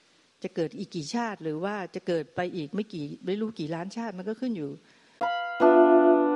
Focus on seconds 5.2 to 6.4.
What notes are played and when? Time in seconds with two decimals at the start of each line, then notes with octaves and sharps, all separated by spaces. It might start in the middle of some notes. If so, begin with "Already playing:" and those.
5.21 F5 B5
5.60 B3 D4 F4 E5